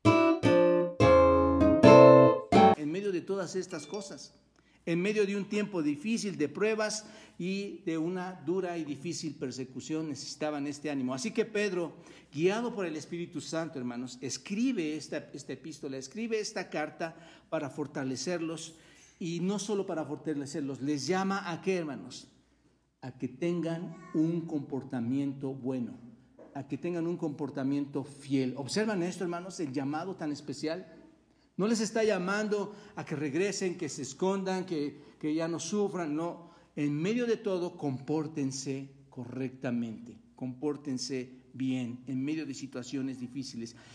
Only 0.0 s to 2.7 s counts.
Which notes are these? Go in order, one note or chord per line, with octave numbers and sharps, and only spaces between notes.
D4 E4 F#4
F3 D4
E2 C#3 C5
D#4
C3 B3 E4 A4 C5 D5
G2 F#3 A3 F5 G5